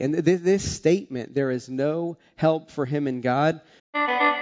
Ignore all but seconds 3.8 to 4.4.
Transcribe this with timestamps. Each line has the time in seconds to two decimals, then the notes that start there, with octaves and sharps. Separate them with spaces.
3.95 D4
4.08 B3
4.20 D4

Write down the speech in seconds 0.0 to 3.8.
And th- this statement, there is no help for him in God,